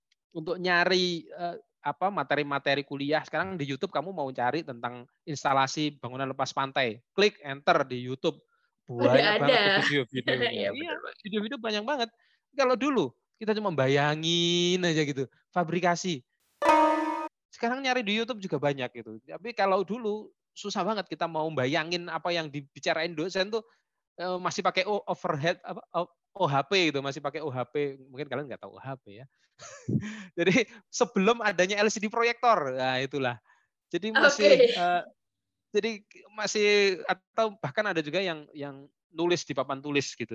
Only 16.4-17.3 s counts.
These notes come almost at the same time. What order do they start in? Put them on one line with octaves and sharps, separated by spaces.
D5 E4 D#4